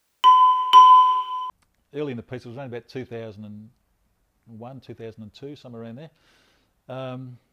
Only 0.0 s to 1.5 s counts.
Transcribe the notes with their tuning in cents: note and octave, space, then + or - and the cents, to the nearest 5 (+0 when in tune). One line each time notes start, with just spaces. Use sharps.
B5 +40
B5 +40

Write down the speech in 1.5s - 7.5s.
Early in the piece, it was only about 2001, 2002, somewhere around there. Um,